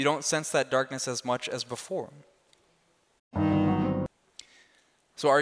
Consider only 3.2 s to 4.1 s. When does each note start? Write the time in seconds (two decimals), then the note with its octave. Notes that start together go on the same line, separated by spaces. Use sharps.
3.35 G2 D#3 D#4
3.52 G1
3.67 F#3
3.83 C4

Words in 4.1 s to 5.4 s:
So, are